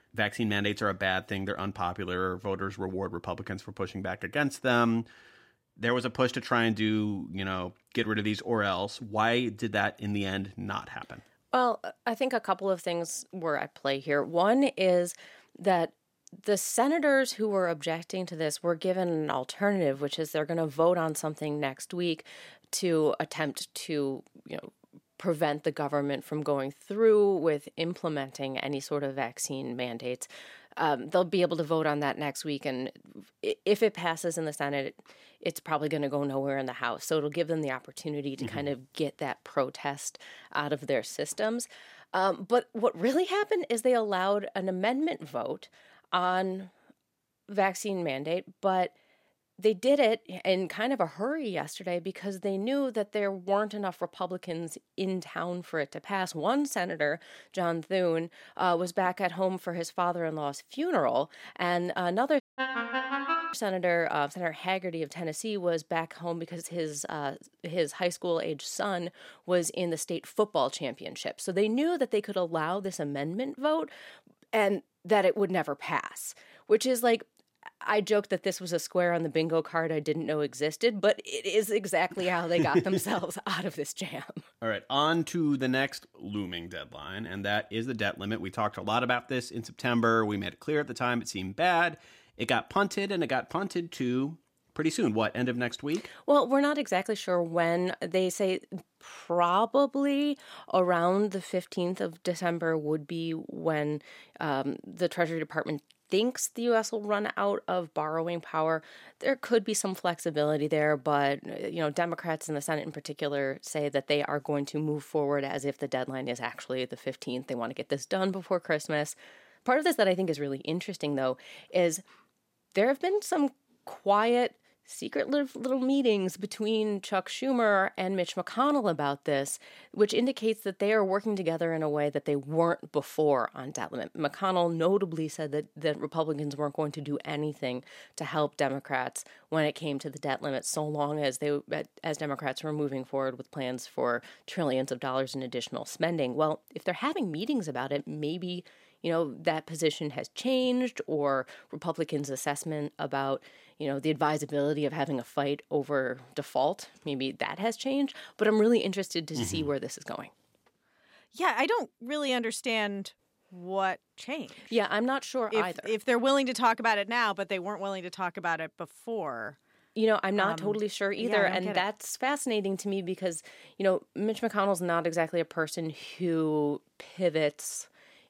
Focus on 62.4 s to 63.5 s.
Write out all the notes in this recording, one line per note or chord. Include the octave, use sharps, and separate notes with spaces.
C4
A#3
C4
C#4
E4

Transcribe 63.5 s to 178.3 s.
senator, uh, Senator Hagerty of Tennessee, was back home because his uh, his high school age son was in the state football championship. So they knew that they could allow this amendment vote and that it would never pass, which is like I joked that this was a square on the bingo card I didn't know existed, but it is exactly how they got themselves out of this jam. All right, on to the next looming deadline, and that is the debt limit. We talked a lot about this in September. We made it clear at the time it seemed bad. It got punted, and it got punted to pretty soon. What, end of next week? Well, we're not exactly sure when. They say probably around the 15th of December would be when um, the Treasury Department thinks the US will run out of borrowing power. There could be some flexibility there, but you know, Democrats in the Senate in particular say that they are going to move forward as if the deadline is actually the 15th. They want to get this done before Christmas. Part of this that I think is really interesting though is there have been some quiet secret little meetings between Chuck Schumer and Mitch McConnell about this, which indicates that they are working together in a way that they weren't before on debt limit. McConnell notably said that, that Republicans weren't going to do anything to help Democrats when it came to the debt limit, so long as they as Democrats were moving forward with plans for trillions of dollars in additional spending. Well, if they're having meetings about it, maybe you know, that position has changed or Republicans' assessment about, you know, the advisability of having a fight over default, maybe that has changed. But I'm really interested to mm-hmm. see where this is going. Yeah, I don't really understand what changed. Yeah, I'm not sure if, either. If they're willing to talk about it now, but they weren't willing to talk about it before. You know, I'm not um, totally sure either. Yeah, and that's it. fascinating to me because, you know, Mitch McConnell's not exactly a person who pivots